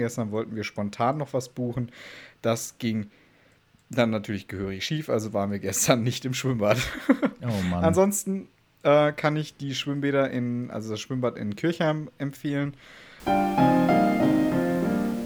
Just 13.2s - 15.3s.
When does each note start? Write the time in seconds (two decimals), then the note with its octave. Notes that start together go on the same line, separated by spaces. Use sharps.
13.26 G3 D4 F4 G5
13.57 C3 F3 C4 D#4 G#5
13.89 G3 A#3 D#4 F5
14.20 C3 D#3 G#3 C4 D#4 D#5
14.52 F3 C4 F4
14.82 G3 A#3 D4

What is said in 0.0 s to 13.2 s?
Gestern wollten wir spontan noch was buchen. Das ging dann natürlich gehörig schief, also waren wir gestern nicht im Schwimmbad. Oh Mann. Ansonsten äh, kann ich die Schwimmbäder in, also das Schwimmbad in Kirchheim empfehlen.